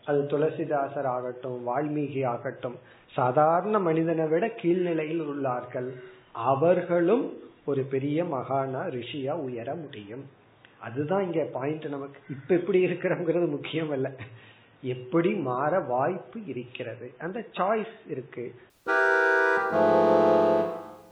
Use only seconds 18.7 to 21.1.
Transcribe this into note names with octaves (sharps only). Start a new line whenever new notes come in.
E4 G4 A#4 B4
G#2 E3 F3 A3